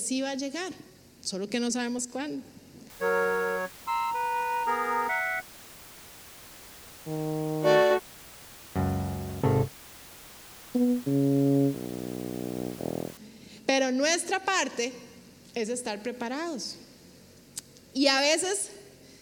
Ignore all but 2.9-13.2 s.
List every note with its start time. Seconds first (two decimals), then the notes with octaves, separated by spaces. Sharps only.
3.01 F#3 A#4 C#5
3.87 A#5 C6 E6
4.14 B4
4.67 B3 G#4 A#4
5.09 E5 F#5
7.07 D#3
7.63 A3 F#4 D5
8.76 C#2 F#2
9.43 G#1 C3 D#3 A4
10.75 B3
11.07 C#3
11.75 B1
12.78 E1